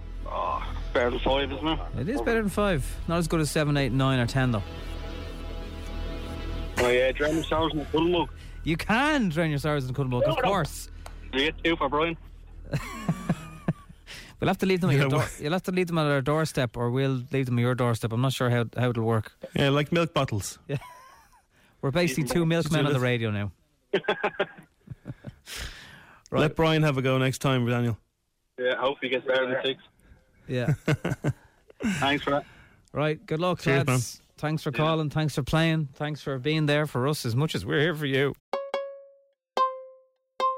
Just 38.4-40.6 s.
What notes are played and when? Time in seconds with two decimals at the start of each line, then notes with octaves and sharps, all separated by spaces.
38.53 C#5
38.74 C#5
39.57 C5
40.40 C5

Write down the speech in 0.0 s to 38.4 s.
Oh, better than five, isn't it? It is better than five. Not as good as seven, eight, nine, or ten though. Oh, yeah, drown yourselves in Stars and Puddlemug. You can drain your stars in Cuddenbrook, of course. Do you get two for Brian? We'll have to leave them at Yeah, your door. You'll have to leave them at our doorstep, or we'll leave them at your doorstep. I'm not sure how how it'll work. Yeah, like milk bottles. Yeah, we're basically two milkmen on the radio now. Let Brian have a go next time, Daniel. Yeah, hope he gets better than six. Yeah. Thanks for that. Right. Good luck, Cheers, lads. Thanks for calling. Thanks for playing. Thanks for being there for us as much as we're here for you.